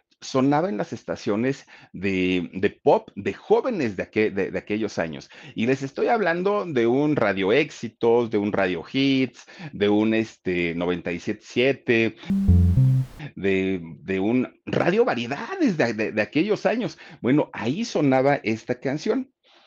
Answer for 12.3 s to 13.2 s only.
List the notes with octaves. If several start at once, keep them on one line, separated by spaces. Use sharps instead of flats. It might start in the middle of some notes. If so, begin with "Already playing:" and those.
Already playing: G3
F2
C3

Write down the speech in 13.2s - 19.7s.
de, de un radio variedades de aquellos años. Bueno, ahí sonaba esta canción.